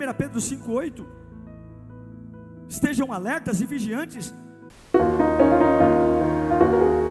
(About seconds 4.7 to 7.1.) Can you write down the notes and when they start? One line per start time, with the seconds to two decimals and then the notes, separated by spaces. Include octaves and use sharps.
4.94 F#4
4.99 D#2 F4
5.19 D#4
5.40 D#3 C#4
5.51 F4
5.60 D#4
5.80 D#2 F4
6.21 D#3
6.50 F4
6.61 D#2 F#4
6.72 A#4
6.81 G#4